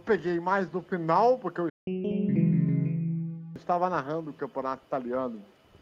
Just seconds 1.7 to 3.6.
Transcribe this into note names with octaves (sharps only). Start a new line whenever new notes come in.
F#3
G#3
F#3
C#3
E3
C#3
C#3
E3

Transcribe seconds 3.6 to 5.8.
estava narrando o campeonato italiano